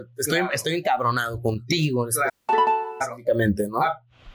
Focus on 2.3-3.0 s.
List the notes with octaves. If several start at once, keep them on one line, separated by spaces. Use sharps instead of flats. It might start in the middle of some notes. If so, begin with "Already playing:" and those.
F#4 A4 A5
B5
A5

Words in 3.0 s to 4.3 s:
específicamente, ¿no? Ah,